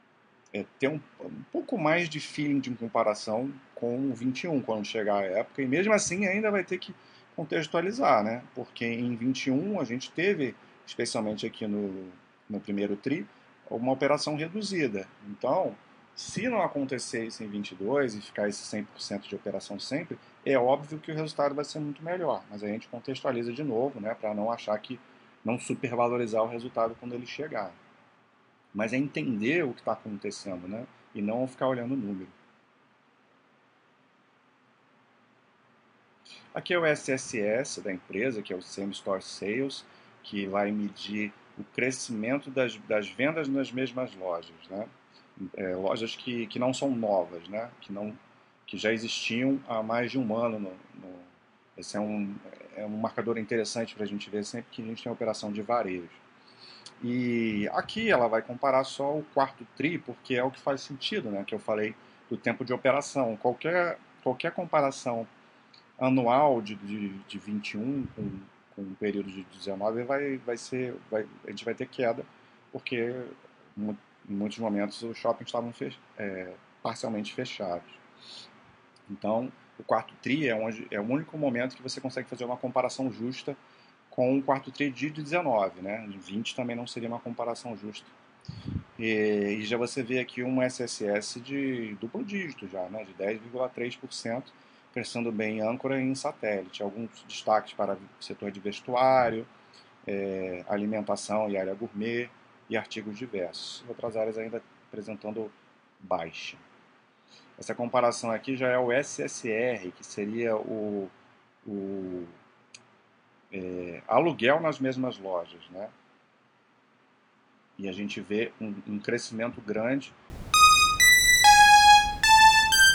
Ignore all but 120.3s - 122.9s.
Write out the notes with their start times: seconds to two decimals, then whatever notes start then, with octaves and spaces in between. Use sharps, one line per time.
120.54 D#6
121.00 B6
121.44 G#5
122.23 A5
122.72 G6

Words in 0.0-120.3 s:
é, ter um, um, pouco mais de feeling de comparação com o 21 quando chegar a época. E mesmo assim ainda vai ter que contextualizar, né? Porque em 21 a gente teve, especialmente aqui no, no primeiro TRI, uma operação reduzida. Então, se não acontecer isso em 22 e ficar esse 100% de operação sempre, é óbvio que o resultado vai ser muito melhor, mas a gente contextualiza de novo, né, para não achar que não supervalorizar o resultado quando ele chegar. Mas é entender o que está acontecendo, né, e não ficar olhando o número. Aqui é o SSS da empresa, que é o Same Store Sales, que vai medir o crescimento das, das vendas nas mesmas lojas, né? é, lojas que, que não são novas, né? que, não, que já existiam há mais de um ano. No, no, esse é um, é um marcador interessante para a gente ver sempre que a gente tem operação de varejo. E aqui ela vai comparar só o quarto TRI, porque é o que faz sentido, né? que eu falei do tempo de operação. Qualquer, qualquer comparação anual de, de, de 21 com, com um período de 19 vai, vai ser, vai, a gente vai ter queda, porque em muitos momentos os shoppings estavam fech é, parcialmente fechados. Então, o quarto TRI é, onde, é o único momento que você consegue fazer uma comparação justa com o quarto TRI de 19, né? De 20 também não seria uma comparação justa. E, e já você vê aqui um SSS de duplo dígito já, né? De 10,3%, crescendo bem em âncora e em satélite. Alguns destaques para o setor de vestuário, é, alimentação e área gourmet e artigos diversos. Outras áreas ainda apresentando baixa. Essa comparação aqui já é o SSR, que seria o, o é, aluguel nas mesmas lojas. Né? E a gente vê um, um crescimento grande